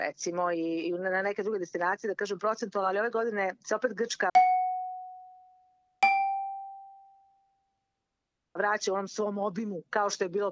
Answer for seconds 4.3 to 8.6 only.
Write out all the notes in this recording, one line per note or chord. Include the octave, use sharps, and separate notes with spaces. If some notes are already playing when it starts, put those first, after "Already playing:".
F#5
G5